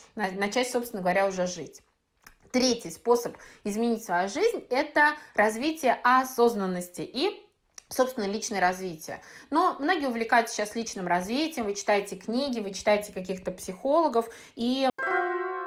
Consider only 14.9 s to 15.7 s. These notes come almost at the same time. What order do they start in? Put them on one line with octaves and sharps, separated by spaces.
C5 E5 F#4 F4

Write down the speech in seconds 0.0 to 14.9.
Начать, собственно говоря, уже жить. Третий способ изменить свою жизнь– это развитие осознанности и собственно, личное развитие. Но многие увлекаются сейчас личным развитием, вы читаете книги, вы читаете каких-то психологов, и э,